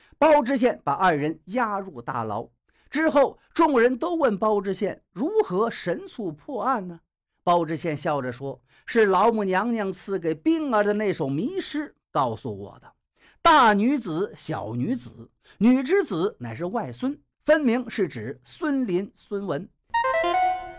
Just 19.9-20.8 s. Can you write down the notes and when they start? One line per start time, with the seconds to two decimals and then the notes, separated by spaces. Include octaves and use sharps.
19.94 A#5
20.04 C5
20.14 E5
20.24 F4
20.33 F#5